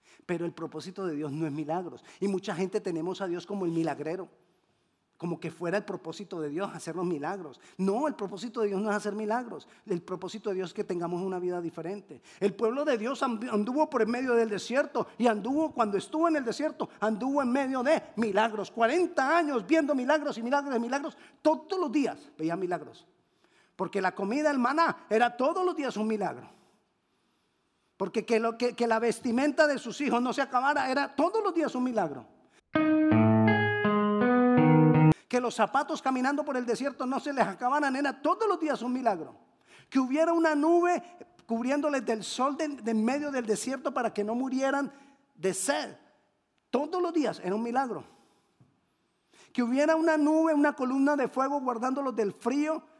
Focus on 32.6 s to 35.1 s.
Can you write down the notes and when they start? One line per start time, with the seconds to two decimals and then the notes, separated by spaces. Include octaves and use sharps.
32.75 D#4
33.11 A2
33.48 G#4
33.85 G#3
34.21 B3
34.57 D#3
34.94 D#3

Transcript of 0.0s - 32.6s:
Pero el propósito de Dios no es milagros. Y mucha gente tenemos a Dios como el milagrero como que fuera el propósito de Dios hacer los milagros. No, el propósito de Dios no es hacer milagros. El propósito de Dios es que tengamos una vida diferente. El pueblo de Dios anduvo por en medio del desierto y anduvo cuando estuvo en el desierto, anduvo en medio de milagros. 40 años viendo milagros y milagros y milagros. Todos los días veía milagros. Porque la comida, el maná, era todos los días un milagro. Porque que la vestimenta de sus hijos no se acabara era todos los días un milagro